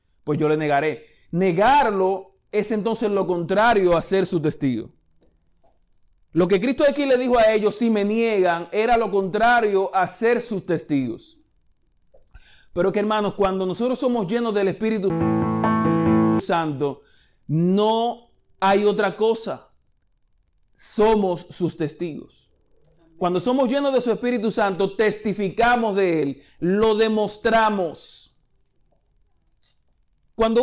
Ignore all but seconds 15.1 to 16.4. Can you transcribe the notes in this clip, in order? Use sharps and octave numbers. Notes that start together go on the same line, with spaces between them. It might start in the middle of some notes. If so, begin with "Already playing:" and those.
Already playing: E3 A3
A2
A2
A3
E3
A2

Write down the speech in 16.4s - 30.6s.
Santo, no hay otra cosa. Somos sus testigos. Cuando somos llenos de su Espíritu Santo, testificamos de Él, lo demostramos. Cuando